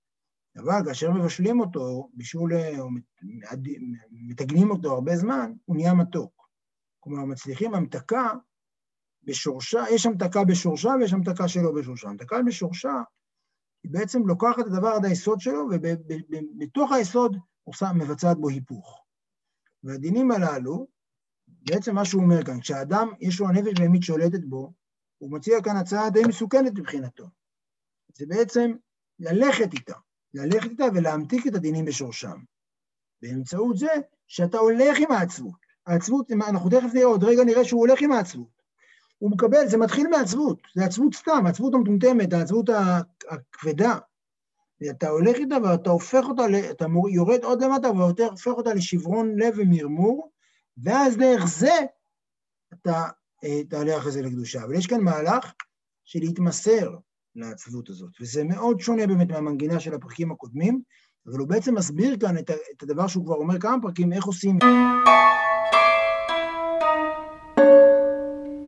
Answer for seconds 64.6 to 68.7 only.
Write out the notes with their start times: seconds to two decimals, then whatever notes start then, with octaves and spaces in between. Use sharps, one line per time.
64.61 B3
65.06 E5 G#5 A5 C#6
65.72 C#5 E5 C6 D6
66.29 E4
66.81 D#4
67.57 D4 C#5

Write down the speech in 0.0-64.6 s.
אבל כאשר מבשלים אותו, בישול, או מתגנים אותו הרבה זמן, הוא נהיה מתוק. כלומר, מצליחים המתקה בשורשה, יש המתקה בשורשה ויש המתקה שלא בשורשה. המתקה בשורשה היא בעצם לוקחת את הדבר עד היסוד שלו, ובתוך היסוד עושה, מבצעת בו היפוך. והדינים הללו, בעצם מה שהוא אומר כאן, כשאדם יש לו הנפש בהמית שולטת בו, הוא מציע כאן הצעה די מסוכנת מבחינתו. זה בעצם ללכת איתה, ללכת איתה ולהמתיק את הדינים בשורשם. באמצעות זה שאתה הולך עם העצבות. העצבות, אנחנו תכף נראה, עוד רגע נראה שהוא הולך עם העצבות. הוא מקבל, זה מתחיל מעצבות, זה עצבות סתם, העצבות המטומטמת, העצבות הכבדה. אתה הולך איתה ואתה הופך אותה, אתה יורד עוד למטה ואתה הופך אותה לשברון לב ומרמור, ואז דרך זה אתה תעלה אחרי זה לקדושה. אבל יש כאן מהלך של להתמסר לעצבות הזאת, וזה מאוד שונה באמת מהמנגינה של הפרקים הקודמים, אבל הוא בעצם מסביר כאן את, את הדבר שהוא כבר אומר כמה פרקים, איך עושים